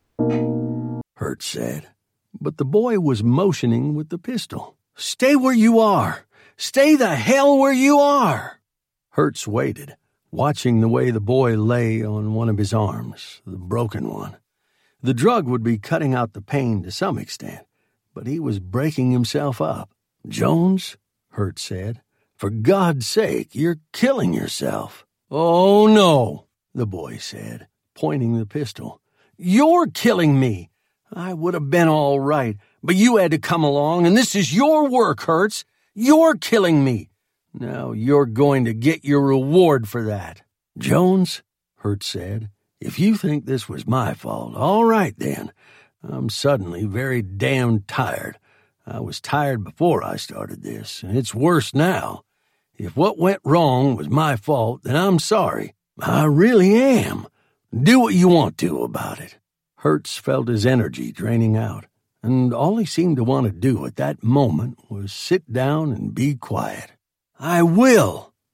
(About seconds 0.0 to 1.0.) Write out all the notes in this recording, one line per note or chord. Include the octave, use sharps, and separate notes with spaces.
B2 A#3 D#4